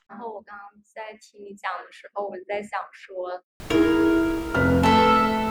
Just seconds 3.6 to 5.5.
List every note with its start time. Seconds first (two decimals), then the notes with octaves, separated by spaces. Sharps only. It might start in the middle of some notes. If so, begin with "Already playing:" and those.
3.70 E4 G#4 A#4
4.54 F1 B4 F6
4.83 A3 A4 B4 E5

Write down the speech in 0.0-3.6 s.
然后我刚刚在听你讲的时候，我就在想说。